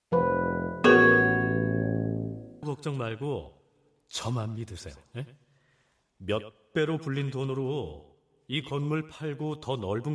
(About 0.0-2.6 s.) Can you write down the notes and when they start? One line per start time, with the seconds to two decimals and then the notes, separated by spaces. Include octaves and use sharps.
0.12 F1 F3 B4
0.84 A1 B3 F#4 G#4 A#4 B4 C#5